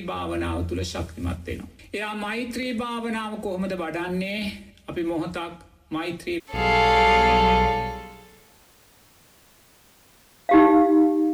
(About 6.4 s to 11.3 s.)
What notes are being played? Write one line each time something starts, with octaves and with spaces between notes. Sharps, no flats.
B1 G3 F4 G#4 A4 C#5 F5
D#4 G4 F5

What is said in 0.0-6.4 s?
භාවනාව තුළ ශක්තිමත්වෙනවා. එයා මෛත්‍රී භාවනාව කොහොමද වඩන්නේ අපි මොහොතක් මෛත්‍රී